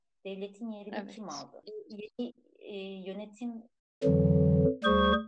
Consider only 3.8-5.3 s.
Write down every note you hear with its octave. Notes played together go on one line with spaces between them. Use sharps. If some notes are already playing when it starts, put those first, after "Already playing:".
F2 D3 E3 F#3
D2 G3 G#4 C5 C#6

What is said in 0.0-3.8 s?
Devletin yerini evet. kim aldı? Yeni e, yönetim